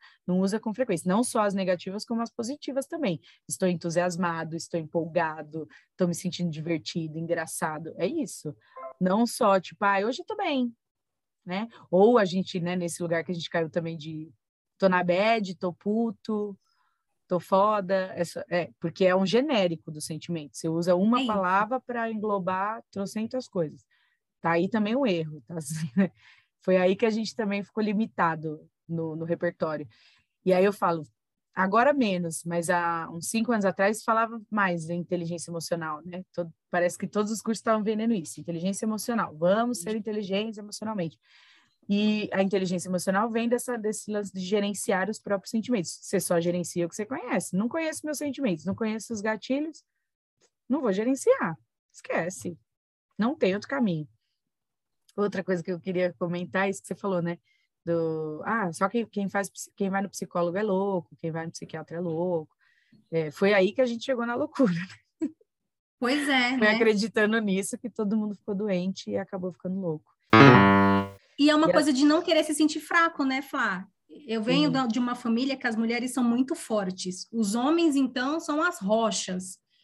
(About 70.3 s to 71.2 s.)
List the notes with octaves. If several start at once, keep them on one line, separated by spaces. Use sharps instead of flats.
A2
C#3
B2
G2